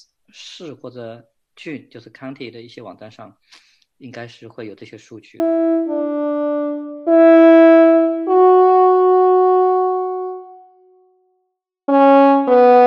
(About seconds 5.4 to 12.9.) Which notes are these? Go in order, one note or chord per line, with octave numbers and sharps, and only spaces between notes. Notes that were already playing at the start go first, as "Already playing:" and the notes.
Already playing: E4
D4
E4
F#4
C#4
B3